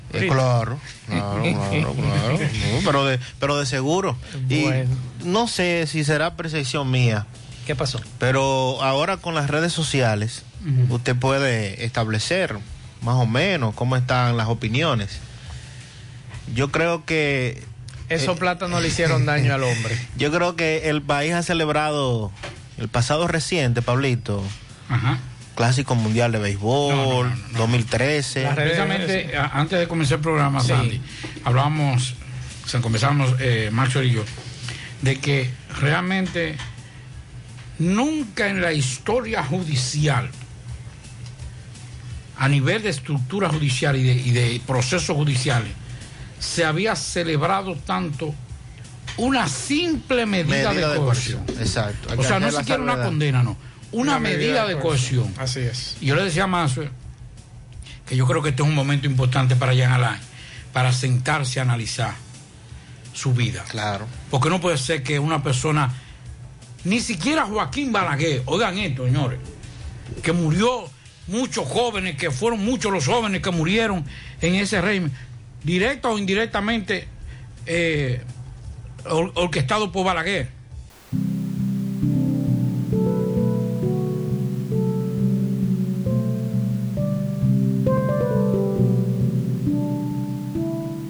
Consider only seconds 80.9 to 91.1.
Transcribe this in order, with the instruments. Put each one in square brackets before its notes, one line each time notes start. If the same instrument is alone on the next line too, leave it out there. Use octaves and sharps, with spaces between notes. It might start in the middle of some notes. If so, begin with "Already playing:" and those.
[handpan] C3 E3 G3 C4
C3 G3
C3 E3 A3 D4
C4
D4
B2 F#3 A3
D3 F#3 A3 A4
B4
A4
B2 F#3 A3 B4
D3 A3 F#4
C3 G3
C3 F#3 A3 A4
C3 G3
C3 F#3 A3
B2 A3 C5
B2 G3
D3 G3 D5
C3 G3
D3 A3 C5
C5
D5
B4
C3 G3 A4
G4
B2 F#3 A3 F#4
C3 E3 A3
D3 G3 D4
C3 G3
D3 A3 E4